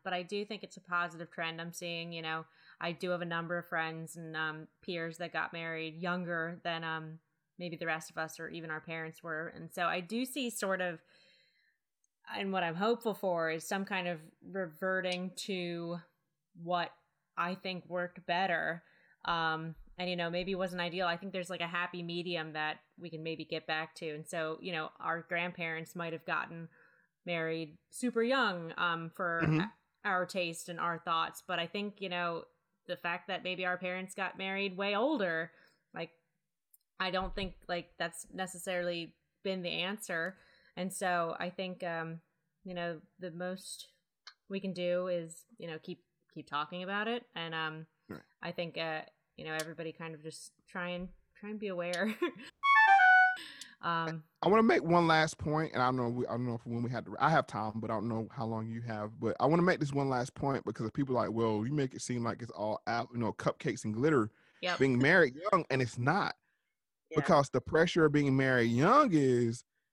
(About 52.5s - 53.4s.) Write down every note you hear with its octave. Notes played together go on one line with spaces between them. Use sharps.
C#6
A5
G5
F#5